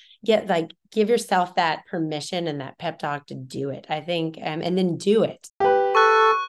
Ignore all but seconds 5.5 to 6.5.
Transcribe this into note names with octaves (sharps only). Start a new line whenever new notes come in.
G4 B4
A4 C#6 F#6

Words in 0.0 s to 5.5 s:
get like give yourself that permission and that pep talk to do it i think um, and then do it.